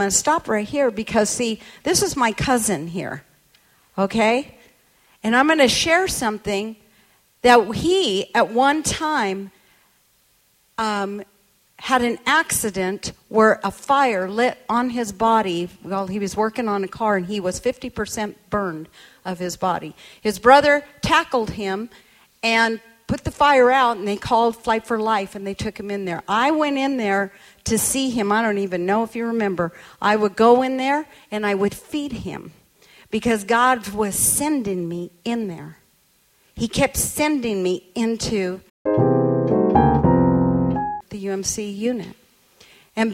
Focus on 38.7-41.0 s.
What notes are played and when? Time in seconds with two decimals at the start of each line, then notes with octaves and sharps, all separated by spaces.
38.85 D#4 G#4 C5 D#5
38.97 C3 E3 B3 C4 G4 G#4
39.50 G3 A3 D#4 F#4 C5
39.74 D2 C#3 A#3 G5 G#5
40.04 C2 F2 F3 B3 C4 A#5
40.76 G#5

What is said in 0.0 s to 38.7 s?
going to stop right here because, see, this is my cousin here. Okay? And I'm going to share something that he, at one time, um, had an accident where a fire lit on his body while he was working on a car and he was 50% burned of his body. His brother tackled him and put the fire out and they called Flight for Life and they took him in there. I went in there to see him. I don't even know if you remember. I would go in there and I would feed him because God was sending me in there. He kept sending me into